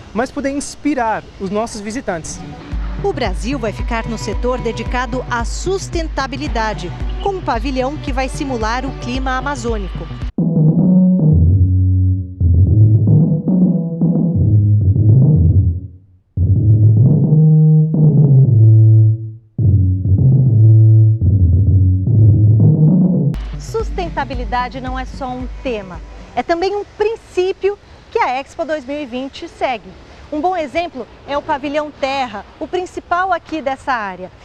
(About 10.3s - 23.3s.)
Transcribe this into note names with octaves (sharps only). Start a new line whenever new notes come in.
E3
D#3
E3
F#3
D#3
E2
F#2
E2
F#2
G#2
G#2
A2
D#3
E3
F#3
E3
E3
E3
F#2
G#2
F#2
G#2
C3
D#3
E2
F#2
E2
F#2
G#2
G#2
A2
C3
D#3
C#3
D#3
D#3
C#3
C#3
C3
A2
G#2
F#2
F#2
C3
C3
A2
E2
F#2
E2
F#2
F#2
A2
G#2
F#2
G#2
A2
D#3
D#3
F#3
E3
C#3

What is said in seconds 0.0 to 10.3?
mas poder inspirar os nossos visitantes. O Brasil vai ficar no setor dedicado à sustentabilidade, com um pavilhão que vai simular o clima amazônico.